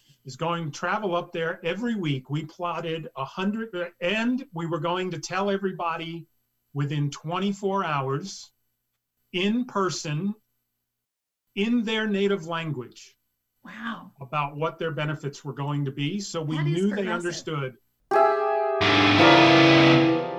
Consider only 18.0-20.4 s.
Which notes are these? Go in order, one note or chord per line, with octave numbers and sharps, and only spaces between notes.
G4 G#4 E5
G#2 D3
C#3 E3 F3 B3 A#4 D5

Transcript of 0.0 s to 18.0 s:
is going to travel up there every week. We plotted a hundred, and we were going to tell everybody within 24 hours, in person, in their native language. Wow. About what their benefits were going to be. So we knew they understood.